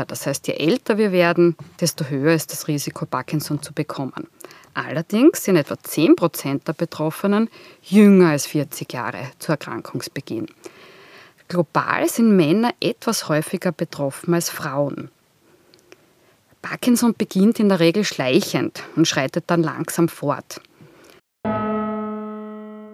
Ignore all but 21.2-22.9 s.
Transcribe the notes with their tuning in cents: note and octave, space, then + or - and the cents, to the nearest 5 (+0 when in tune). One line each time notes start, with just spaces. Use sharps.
G#3 +45 E5 +0